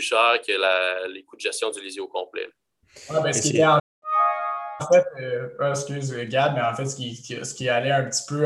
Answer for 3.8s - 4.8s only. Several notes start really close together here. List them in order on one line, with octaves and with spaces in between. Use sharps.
D#5 D#6 C#6 G#5 F5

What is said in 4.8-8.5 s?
fait, euh, ah, excuse Gad, mais en fait, ce qui, ce qui allait un petit peu